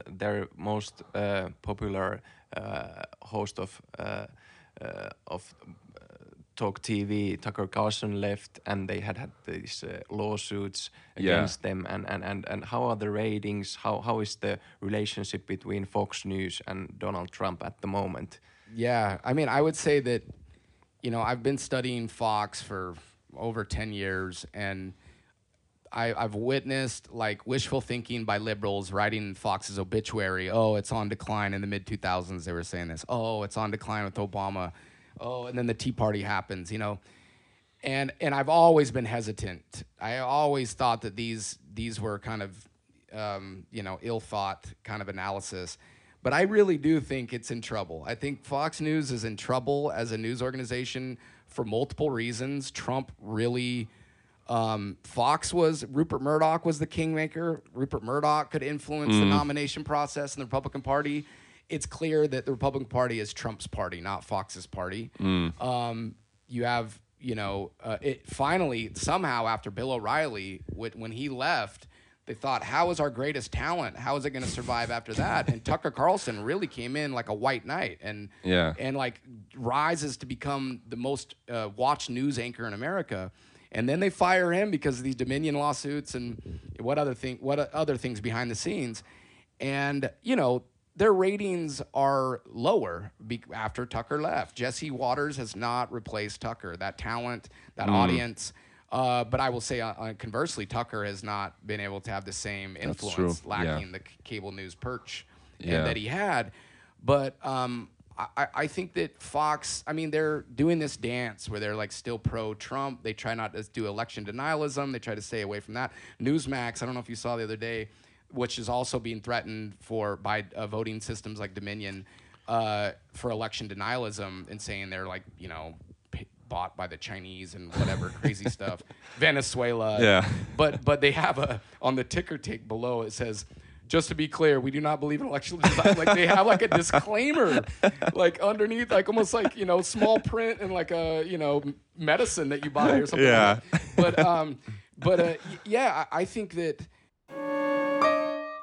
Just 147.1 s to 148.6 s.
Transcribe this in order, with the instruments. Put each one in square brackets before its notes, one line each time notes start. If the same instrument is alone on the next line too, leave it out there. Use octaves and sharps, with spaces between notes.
[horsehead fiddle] D4 C#5
[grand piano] D#5 D6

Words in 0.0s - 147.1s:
their most uh, popular uh, host of uh, uh, of Talk TV, Tucker Carlson, left, and they had had these uh, lawsuits Yeah. against them. And, and, and, and how are the ratings? How how is the relationship between Fox News and Donald Trump at the moment? Yeah, I mean, I would say that, you know, I've been studying Fox for over 10 years and I, I've witnessed like wishful thinking by liberals writing Fox's obituary. Oh, it's on decline in the mid 2000s. They were saying this. Oh, it's on decline with Obama. Oh, and then the Tea Party happens, you know. And and I've always been hesitant. I always thought that these these were kind of um, you know ill thought kind of analysis. But I really do think it's in trouble. I think Fox News is in trouble as a news organization for multiple reasons. Trump really. Um, Fox was Rupert Murdoch was the kingmaker. Rupert Murdoch could influence the nomination process in the Republican Party. It's clear that the Republican Party is Trump's party, not Fox's party. Um, you have, you know, uh, it finally somehow after Bill O'Reilly, when he left, they thought, how is our greatest talent? How is it going to survive after that? And Tucker Carlson really came in like a white knight and Yeah. and like rises to become the most uh, watched news anchor in America. And then they fire him because of these Dominion lawsuits and what other thing, what other things behind the scenes. And you know their ratings are lower be- after Tucker left. Jesse Watters has not replaced Tucker. That talent, that audience. Uh, but I will say, uh, uh, conversely, Tucker has not been able to have the same influence, lacking Yeah. the c- cable news perch Yeah. that he had. But um, I, I think that Fox, I mean, they're doing this dance where they're like still pro Trump. They try not to do election denialism. They try to stay away from that. Newsmax, I don't know if you saw the other day, which is also being threatened for by uh, voting systems like Dominion uh, for election denialism and saying they're like, you know, bought by the Chinese and whatever crazy stuff. Venezuela. Yeah. But but they have a on the ticker tape below it says just to be clear, we do not believe in election design. like they have like a disclaimer, like underneath, like almost like you know small print and like a you know medicine that you buy or something. Yeah. Like. But um, but uh, yeah, I, I think that